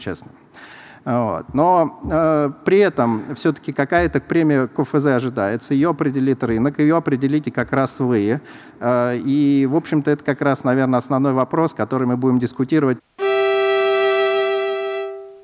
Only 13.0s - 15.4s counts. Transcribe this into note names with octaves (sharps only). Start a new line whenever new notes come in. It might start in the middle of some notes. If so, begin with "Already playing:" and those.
G4 E5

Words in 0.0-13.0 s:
честно. Вот. Но э, при этом все-таки какая-то премия КФЗ ожидается, ее определит рынок, ее определите как раз вы. Э, и, в общем-то, это как раз, наверное, основной вопрос, который мы будем дискутировать